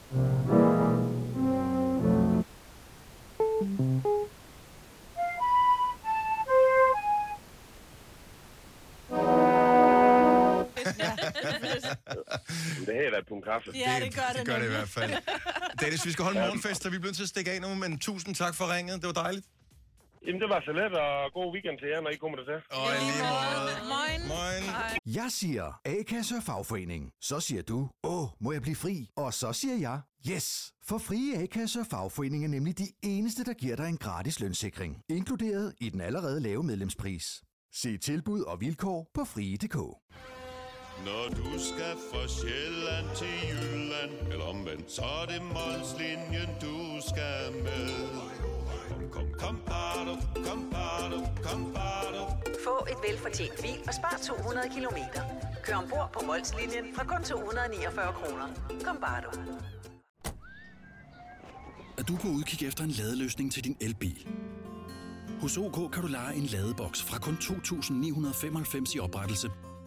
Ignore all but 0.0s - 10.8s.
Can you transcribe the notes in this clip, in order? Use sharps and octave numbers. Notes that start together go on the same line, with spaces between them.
A#1 C3
A#2 E3 G3 G#3 A#3
B1
F#2 C4
B1 F2 F#3 A3
A4
G3
C3
G#4
F5
B5
A5
C5
G#5
E2 F#3 B3 D#4